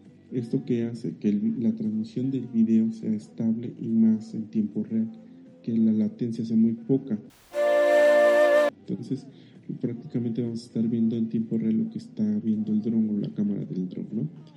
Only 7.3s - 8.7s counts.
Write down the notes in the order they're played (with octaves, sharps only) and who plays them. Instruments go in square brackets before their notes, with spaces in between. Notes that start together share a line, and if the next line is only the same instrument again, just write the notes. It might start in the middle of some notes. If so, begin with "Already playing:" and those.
[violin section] A#3 D4 F4 C5 [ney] D5